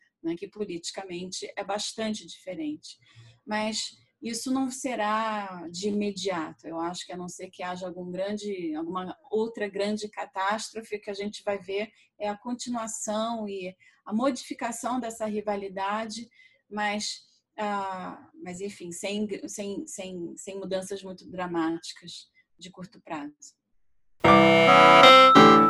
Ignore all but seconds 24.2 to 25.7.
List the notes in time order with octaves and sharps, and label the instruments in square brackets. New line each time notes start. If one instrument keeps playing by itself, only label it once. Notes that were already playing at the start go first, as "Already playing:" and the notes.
[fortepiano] C2 D6 [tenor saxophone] E3
[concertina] B3 C#4 E4
[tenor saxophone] C4 [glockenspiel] E6
[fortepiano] A2 D3 E3 [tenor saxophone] G4 [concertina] C6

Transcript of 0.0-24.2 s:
né, que politicamente é bastante diferente. Mas isso não será de imediato. Eu acho que a não ser que haja algum grande, alguma outra grande catástrofe, que a gente vai ver é a continuação e a modificação dessa rivalidade, mas, ah, mas enfim, sem, sem, sem, sem mudanças muito dramáticas de curto prazo.